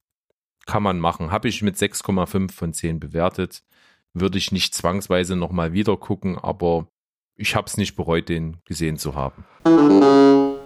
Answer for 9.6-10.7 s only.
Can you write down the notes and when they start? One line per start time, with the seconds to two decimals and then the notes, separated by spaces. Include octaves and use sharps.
9.65 E3
9.77 D3
9.89 G2
10.01 C#3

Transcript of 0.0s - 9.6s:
kann man machen. Habe ich mit 6,5 von 10 bewertet. Würde ich nicht zwangsweise nochmal wieder gucken, aber ich habe es nicht bereut, den gesehen zu haben.